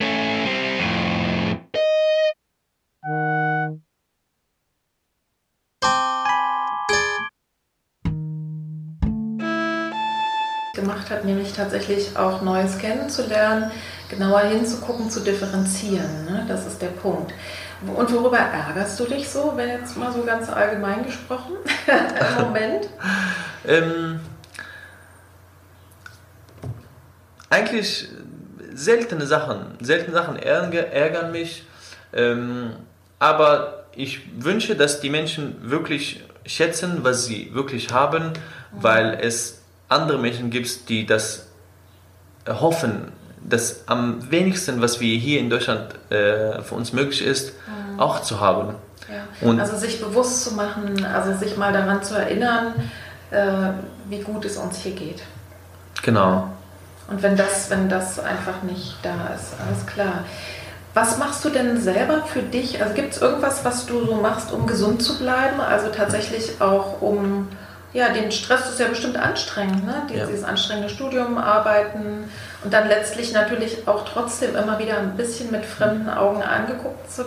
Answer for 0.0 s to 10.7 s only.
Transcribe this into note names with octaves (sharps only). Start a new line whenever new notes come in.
A3 C#4
G3 C4
F2 A2
D#5
D#3 F#5
C4 C5 A5 D6 G7
G#5 B5 C6
G#4 D5 G#6 D7 G7
D#3
D3 A3
E4
A5